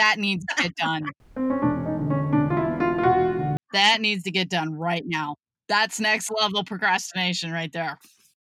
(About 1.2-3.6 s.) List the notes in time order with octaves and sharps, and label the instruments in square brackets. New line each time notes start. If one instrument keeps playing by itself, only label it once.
[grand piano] C4
C#4
[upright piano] E1 [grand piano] D4
[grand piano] D#4
[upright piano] D3
[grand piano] C#4
[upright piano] E1 [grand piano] D4
[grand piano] F4
E4
[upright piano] B2
[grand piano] F4
F4
[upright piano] E1 [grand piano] F#4
[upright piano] D3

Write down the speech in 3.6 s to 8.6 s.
That needs to get done right now. That's next level procrastination right there.